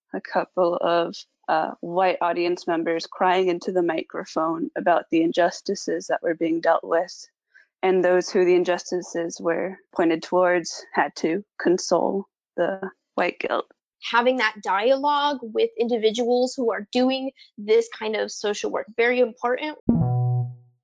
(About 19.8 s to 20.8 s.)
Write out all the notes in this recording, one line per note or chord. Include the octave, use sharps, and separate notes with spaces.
A#3
E3
B2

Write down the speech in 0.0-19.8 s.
a couple of uh, white audience members crying into the microphone about the injustices that were being dealt with. And those who the injustices were pointed towards had to console the white guilt. Having that dialogue with individuals who are doing this kind of social work, very important